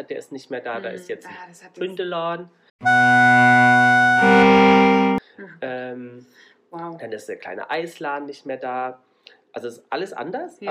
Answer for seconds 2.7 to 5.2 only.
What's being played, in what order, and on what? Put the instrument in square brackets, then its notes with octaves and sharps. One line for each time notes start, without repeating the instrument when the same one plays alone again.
[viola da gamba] B2 [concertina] F#5
[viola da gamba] G3 C4 A#4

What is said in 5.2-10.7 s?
Mhm. ähm, Wow. dann ist der kleine Eisladen nicht mehr da. Also ist alles anders, Ja.